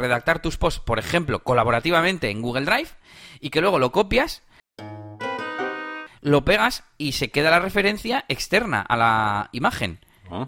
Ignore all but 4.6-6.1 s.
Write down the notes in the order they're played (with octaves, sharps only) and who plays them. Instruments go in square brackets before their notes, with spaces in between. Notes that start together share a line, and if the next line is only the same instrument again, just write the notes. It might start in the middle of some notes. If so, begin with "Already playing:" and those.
[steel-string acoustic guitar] G#2
[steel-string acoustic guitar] A#3 C4 [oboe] B4
[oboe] D#4 [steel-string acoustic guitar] B4
[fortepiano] C4 G4 F#5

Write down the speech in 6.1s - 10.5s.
lo pegas y se queda la referencia externa a la imagen. Ah.